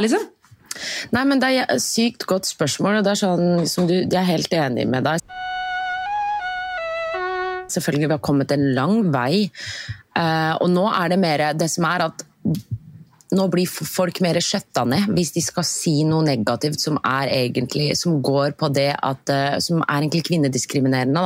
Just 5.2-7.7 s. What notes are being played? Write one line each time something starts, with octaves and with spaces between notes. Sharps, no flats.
F#5
G#5
F#5
E5
F#4